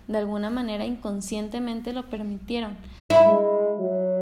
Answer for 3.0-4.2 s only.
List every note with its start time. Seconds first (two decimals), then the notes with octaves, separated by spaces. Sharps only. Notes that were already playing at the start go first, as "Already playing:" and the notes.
3.10 E4
3.27 G#3
3.79 F#3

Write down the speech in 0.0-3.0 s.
De alguna manera inconscientemente lo permitieron,